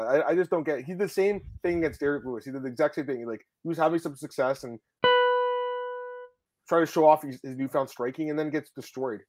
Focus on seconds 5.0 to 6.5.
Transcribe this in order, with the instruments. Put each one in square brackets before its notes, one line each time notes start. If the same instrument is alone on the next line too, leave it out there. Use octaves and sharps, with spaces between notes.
[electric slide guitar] B4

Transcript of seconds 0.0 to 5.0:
I, I just don't get. It. He did the same thing against Derrick Lewis. He did the exact same thing. Like, he was having some success and